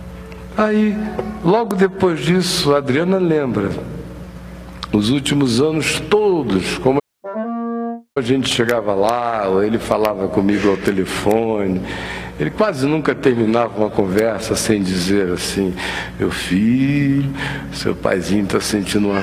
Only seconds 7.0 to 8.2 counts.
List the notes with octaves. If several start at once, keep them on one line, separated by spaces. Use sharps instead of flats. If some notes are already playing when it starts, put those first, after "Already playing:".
G3
A3
A#3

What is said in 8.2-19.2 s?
a gente chegava lá, ou ele falava comigo ao telefone, ele quase nunca terminava uma conversa sem dizer assim: Meu filho, seu paizinho está sentindo uma